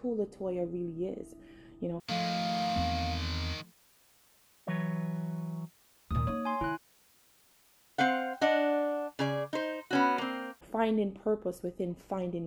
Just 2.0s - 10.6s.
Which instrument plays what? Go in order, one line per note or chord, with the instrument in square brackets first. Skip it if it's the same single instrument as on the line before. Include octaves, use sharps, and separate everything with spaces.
[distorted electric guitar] D#3 G#3 [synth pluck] F3 A3 [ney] F5
[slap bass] E2 B3 C4
[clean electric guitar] E3 F#3 B4 C#5
[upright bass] D#2 A#2 [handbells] D#6
[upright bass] A#3 D#4 [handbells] C#5
[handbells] G#5 C6
[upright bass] D#3 [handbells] E4 F#6
[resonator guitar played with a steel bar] C4 C5 F5 F#5
D4 D#5 F#5
C#3 G#4 D5
D#4 C5
B3 C#4 F#4
A#3 C4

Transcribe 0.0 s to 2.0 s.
who Latoya really is. You know,